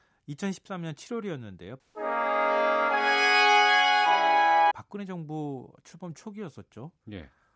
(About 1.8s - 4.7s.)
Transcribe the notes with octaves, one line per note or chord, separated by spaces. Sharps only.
A#3 C#4 D#4 G#4
C#4 G#4 F#5 G#5
G3 E4 G#5 B5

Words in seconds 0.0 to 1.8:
2013년 7월이었는데요.